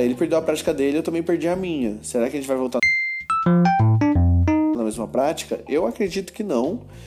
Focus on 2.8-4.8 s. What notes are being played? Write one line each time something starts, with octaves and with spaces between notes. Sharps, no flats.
C7
E6
F3
G5
A2
D4
F2
D#4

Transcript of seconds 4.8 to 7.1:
na mesma prática? Eu acredito que não.